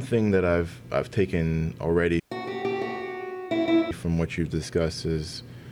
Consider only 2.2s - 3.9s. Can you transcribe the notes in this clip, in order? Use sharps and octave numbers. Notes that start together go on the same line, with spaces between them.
F#4
G4
G4
F#4
E4
E4